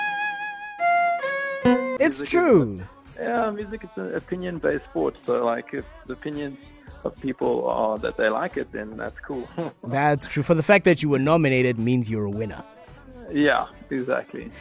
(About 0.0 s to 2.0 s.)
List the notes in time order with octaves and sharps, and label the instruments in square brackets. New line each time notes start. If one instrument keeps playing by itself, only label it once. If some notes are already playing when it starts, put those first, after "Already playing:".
Already playing: [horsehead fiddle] G#5
F5
C#5
[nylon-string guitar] B3 [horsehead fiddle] C5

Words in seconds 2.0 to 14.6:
It's music true. Is, yeah, music is an opinion-based sport. So, like, if the opinions of people are that they like it, then that's cool. that's true. For the fact that you were nominated means you're a winner. Yeah, exactly.